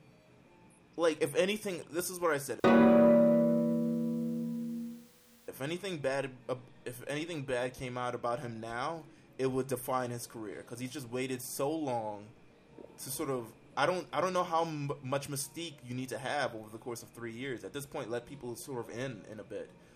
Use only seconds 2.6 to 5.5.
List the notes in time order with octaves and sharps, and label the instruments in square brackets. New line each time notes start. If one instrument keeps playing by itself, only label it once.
[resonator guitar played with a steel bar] E3 [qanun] G3 B4 [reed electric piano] A#3 [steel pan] F#4 C#5 D#6